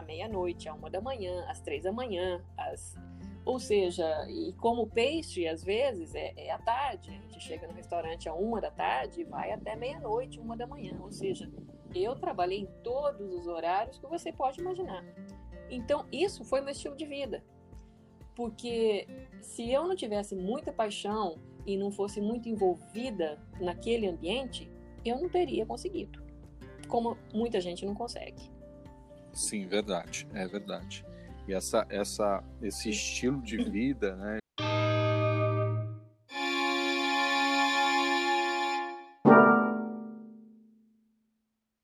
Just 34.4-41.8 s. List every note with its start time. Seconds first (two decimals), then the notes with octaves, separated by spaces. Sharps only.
34.59 A2 D#4 G4 A5
36.33 C#4 F4 G#5 A6 D7
39.25 A3 B3 D4 G4 A#4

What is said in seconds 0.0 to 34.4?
meia-noite, à uma da manhã, às três da manhã, às... ou seja, e como peixe, às vezes, é, é à tarde. A gente chega no restaurante à uma da tarde e vai até meia-noite, uma da manhã. Ou seja, eu trabalhei em todos os horários que você pode imaginar. Então, isso foi meu estilo de vida. Porque se eu não tivesse muita paixão e não fosse muito envolvida naquele ambiente, eu não teria conseguido. Como muita gente não consegue. Sim, verdade, é verdade. E essa, essa, esse estilo de vida, né,